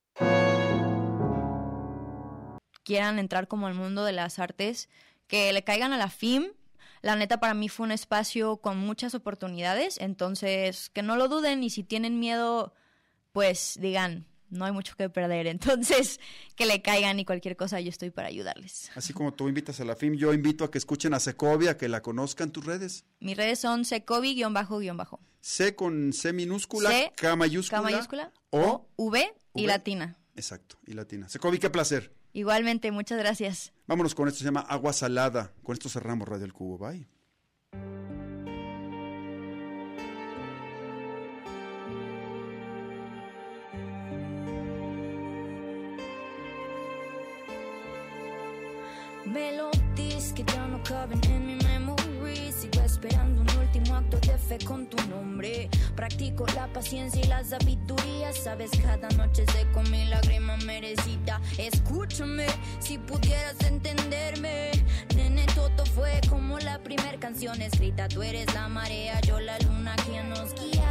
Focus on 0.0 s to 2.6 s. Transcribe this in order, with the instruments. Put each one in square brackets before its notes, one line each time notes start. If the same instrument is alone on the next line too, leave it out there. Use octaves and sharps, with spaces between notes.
[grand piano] A2 F3 B3 [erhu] C#5
[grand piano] A2 F3 B3
D2 C#3 G#3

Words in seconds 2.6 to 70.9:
quieran entrar como al mundo de las artes, que le caigan a la FIM. La neta para mí fue un espacio con muchas oportunidades, entonces que no lo duden y si tienen miedo, pues digan, no hay mucho que perder, entonces que le caigan y cualquier cosa yo estoy para ayudarles. Así como tú invitas a la FIM, yo invito a que escuchen a Secovia, que la conozcan tus redes. Mis redes son secovi-bajo-bajo. C con C minúscula, C, K mayúscula, K mayúscula, O, V y V. latina. exacto, y latina. Secovi, qué placer. Igualmente, muchas gracias. Vámonos con esto, se llama Agua Salada. Con esto cerramos Radio El Cubo. Bye. Melodías que ya no caben en mi memory. Sigo esperando un último acto de fe con tu nombre. Practico la paciencia y la sabiduría. Sabes, cada noche seco mi lágrima merecida. Escúchame, si pudieras entenderme. Nene, todo fue como la primera canción escrita. Tú eres la marea, yo la luna quien nos guía